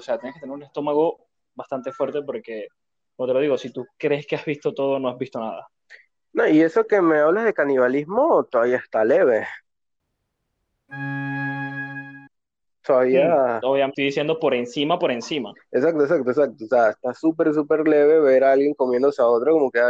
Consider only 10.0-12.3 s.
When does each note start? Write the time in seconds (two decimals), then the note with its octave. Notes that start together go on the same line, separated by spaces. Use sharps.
10.92 C#3 G#5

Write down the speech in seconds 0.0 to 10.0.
O sea, tienes que tener un estómago bastante fuerte porque, como te lo digo, si tú crees que has visto todo, no has visto nada. No, y eso que me hablas de canibalismo todavía está leve.